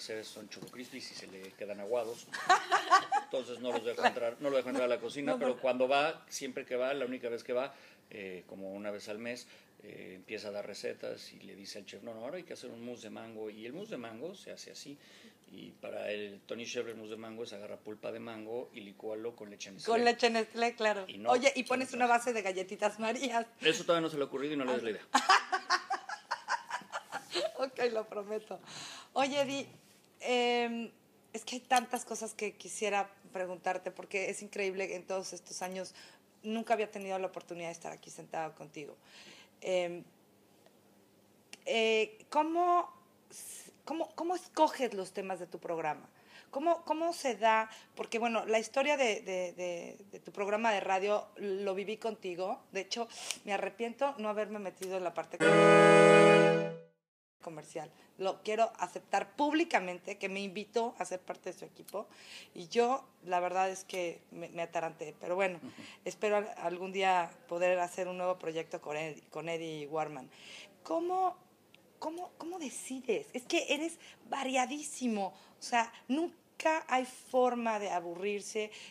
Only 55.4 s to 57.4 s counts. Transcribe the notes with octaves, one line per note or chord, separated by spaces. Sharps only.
E3 G#3 A4 B4 D5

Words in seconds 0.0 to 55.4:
hacer son choco y se le quedan aguados. Entonces no los dejo entrar, no lo dejo entrar a la cocina, pero cuando va, siempre que va, la única vez que va, eh, como una vez al mes, eh, empieza a dar recetas y le dice al chef, no, no, ahora hay que hacer un mousse de mango. Y el mousse de mango se hace así. Y para el Tony Chevre el mousse de mango es agarra pulpa de mango y licúalo con leche Nestlé. Con leche Nestlé, claro. Y no, Oye, y pones una base de galletitas marías. Eso todavía no se le ha ocurrido y no le des la idea. ok, lo prometo. Oye, Eddie, eh, es que hay tantas cosas que quisiera preguntarte porque es increíble en todos estos años nunca había tenido la oportunidad de estar aquí sentado contigo. Eh, eh, ¿cómo, cómo, ¿Cómo escoges los temas de tu programa? ¿Cómo, ¿Cómo se da? Porque, bueno, la historia de, de- de- de tu programa de radio lo viví contigo. De hecho, me arrepiento no haberme metido en la parte